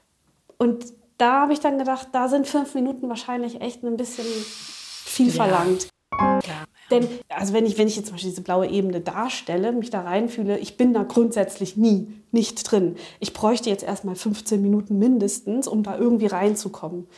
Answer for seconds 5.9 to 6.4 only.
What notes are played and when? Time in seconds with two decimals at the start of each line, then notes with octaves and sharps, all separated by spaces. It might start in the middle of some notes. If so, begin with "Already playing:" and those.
6.12 C#6
6.19 G3 C4 G#5 C6